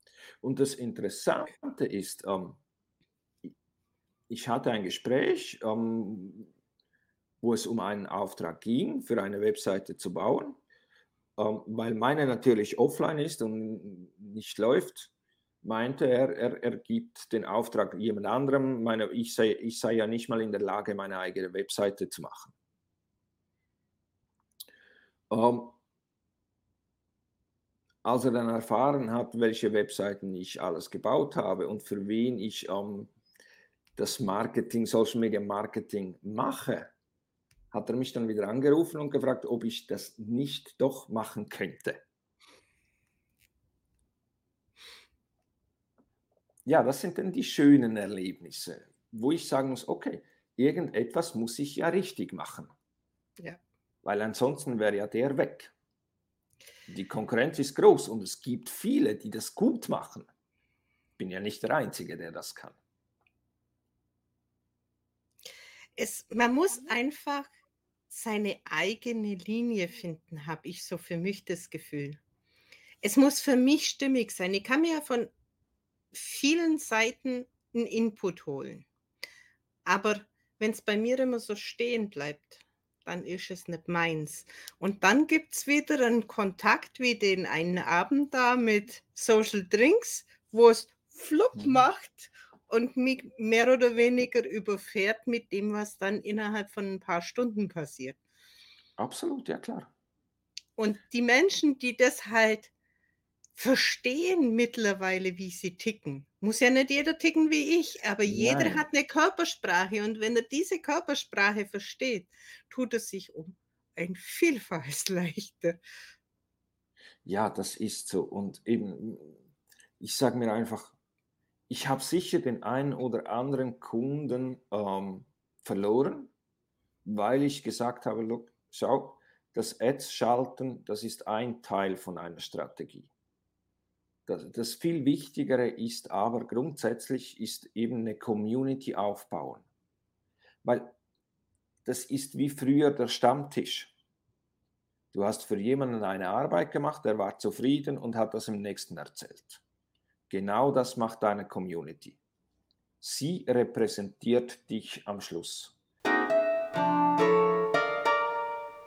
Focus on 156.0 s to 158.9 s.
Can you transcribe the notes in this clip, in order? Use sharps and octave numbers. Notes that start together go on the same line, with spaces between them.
A#3 C4 D#4 F#4 G#4
E5
C3 F3 D4
F3 E4 A4 A#4 C#5
A#4 D5 D#5 F5
A#4 D5 A#5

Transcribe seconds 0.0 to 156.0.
Und das Interessante ist, ähm, ich hatte ein Gespräch, ähm, wo es um einen Auftrag ging, für eine Webseite zu bauen. Ähm, weil meine natürlich offline ist und nicht läuft, meinte er, er, er gibt den Auftrag jemand anderem. Meine, ich, sei, ich sei ja nicht mal in der Lage, meine eigene Webseite zu machen. Ähm, als er dann erfahren hat, welche Webseiten ich alles gebaut habe und für wen ich ähm, das Marketing, Social Media Marketing mache, hat er mich dann wieder angerufen und gefragt, ob ich das nicht doch machen könnte. Ja, das sind dann die schönen Erlebnisse, wo ich sagen muss, okay, irgendetwas muss ich ja richtig machen. Ja. Weil ansonsten wäre ja der weg. Die Konkurrenz ist groß und es gibt viele, die das gut machen. Ich bin ja nicht der Einzige, der das kann. Es, man muss einfach seine eigene Linie finden, habe ich so für mich das Gefühl. Es muss für mich stimmig sein. Ich kann mir ja von vielen Seiten einen Input holen. Aber wenn es bei mir immer so stehen bleibt, dann ist es nicht meins. Und dann gibt es wieder einen Kontakt wie den einen Abend da mit Social Drinks, wo es flupp mhm. macht und mich mehr oder weniger überfährt mit dem, was dann innerhalb von ein paar Stunden passiert. Absolut, ja klar. Und die Menschen, die das halt verstehen mittlerweile, wie sie ticken. Muss ja nicht jeder ticken wie ich, aber Nein. jeder hat eine Körpersprache und wenn er diese Körpersprache versteht, tut es sich um ein Vielfaches leichter. Ja, das ist so. Und eben, ich sage mir einfach, ich habe sicher den einen oder anderen Kunden ähm, verloren, weil ich gesagt habe, look, schau, das Ads-Schalten, das ist ein Teil von einer Strategie. Das, das, viel Wichtigere ist aber grundsätzlich ist eben eine Community aufbauen. Weil das ist wie früher der Stammtisch. Du hast für jemanden eine Arbeit gemacht, der war zufrieden und hat das im nächsten erzählt. Genau das macht deine Community. Sie repräsentiert dich am Schluss.